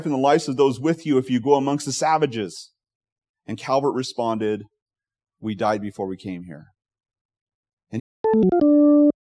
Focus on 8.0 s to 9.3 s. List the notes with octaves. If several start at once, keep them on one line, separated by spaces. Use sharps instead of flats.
A4
A3
F#3
F4
D4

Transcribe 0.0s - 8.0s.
and the lives of those with you if you go amongst the savages. And Calvert responded, we died before we came here. And